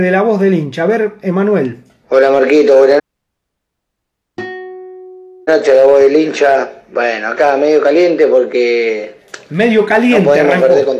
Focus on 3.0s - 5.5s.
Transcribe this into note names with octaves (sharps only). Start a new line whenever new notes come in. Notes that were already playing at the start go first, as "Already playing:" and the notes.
F#4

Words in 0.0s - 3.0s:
de la voz del hincha. A ver, Emanuel. Hola Marquito, buenas